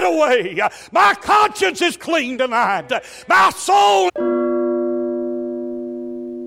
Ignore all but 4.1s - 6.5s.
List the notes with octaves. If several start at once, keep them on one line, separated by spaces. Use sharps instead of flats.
B3 F4 D5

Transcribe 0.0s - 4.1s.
away. My conscience is clean tonight. My soul